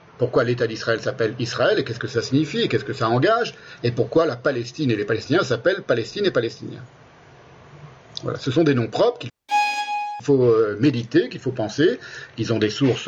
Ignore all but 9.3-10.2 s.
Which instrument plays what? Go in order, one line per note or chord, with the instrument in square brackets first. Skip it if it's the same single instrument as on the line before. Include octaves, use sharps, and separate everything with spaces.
[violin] G#5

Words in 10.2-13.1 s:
faut euh, méditer, qu'il faut penser, qu'ils ont des sources